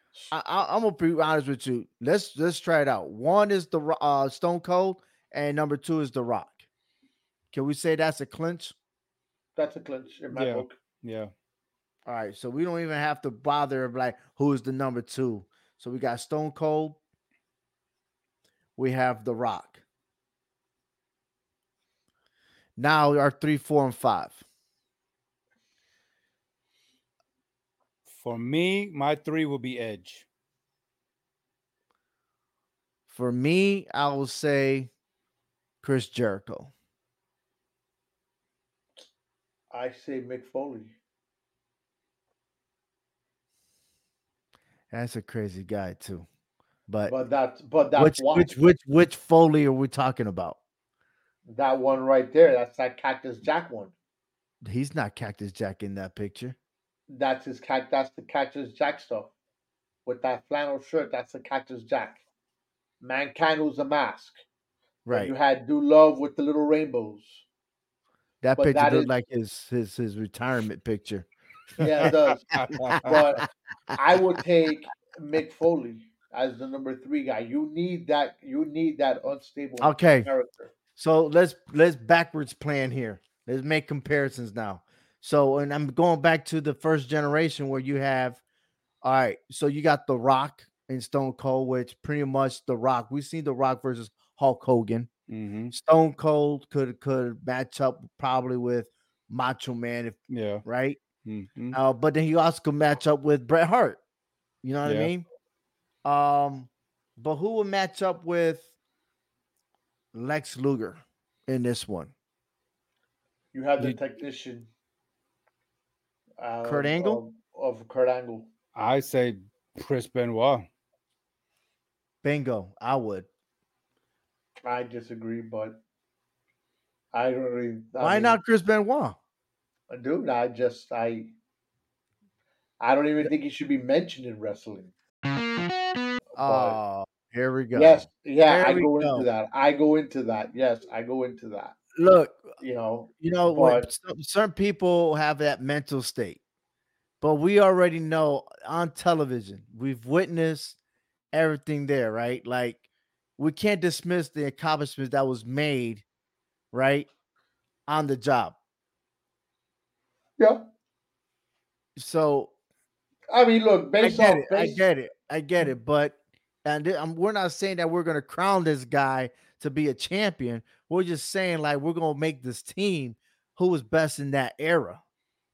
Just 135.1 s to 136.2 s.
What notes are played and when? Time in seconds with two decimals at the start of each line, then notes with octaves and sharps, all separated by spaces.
135.25 C#3
135.37 A#3
135.57 F3
135.70 F#4
135.96 B3